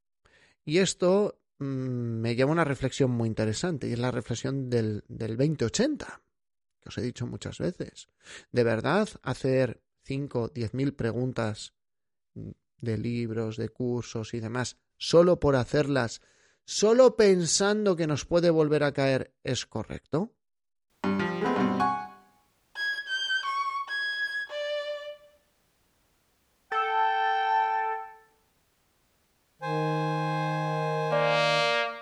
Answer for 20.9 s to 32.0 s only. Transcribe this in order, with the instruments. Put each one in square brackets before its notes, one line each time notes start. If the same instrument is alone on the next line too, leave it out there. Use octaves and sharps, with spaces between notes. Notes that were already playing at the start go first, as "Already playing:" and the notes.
[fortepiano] G2
F3 G3
G#3 A3 B3 C4
G2 B2 C4
F#5 G#5 C#6
[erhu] G#6
G6
C#6
G#6
D5
[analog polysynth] A4 [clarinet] G5
[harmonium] D#3 [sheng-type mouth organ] C5 G#5
[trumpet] A#3 [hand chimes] D5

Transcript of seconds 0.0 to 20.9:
Y esto mm, me lleva a una reflexión muy interesante, y es la reflexión del, del 2080, que os he dicho muchas veces. ¿De verdad hacer 5, 10 mil preguntas de libros, de cursos y demás, solo por hacerlas, solo pensando que nos puede volver a caer, es correcto?